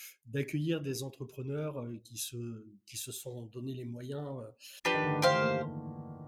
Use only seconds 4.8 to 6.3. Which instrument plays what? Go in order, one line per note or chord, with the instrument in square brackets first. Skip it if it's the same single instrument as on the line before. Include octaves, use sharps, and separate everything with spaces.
[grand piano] F3 [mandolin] D4 G4 B4
[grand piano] D#3
D3
D#3
[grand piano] E3 [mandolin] G4 C5 F5
[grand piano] A3
A#3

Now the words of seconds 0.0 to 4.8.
d'accueillir des entrepreneurs euh, qui se qui se sont donné les moyens euh,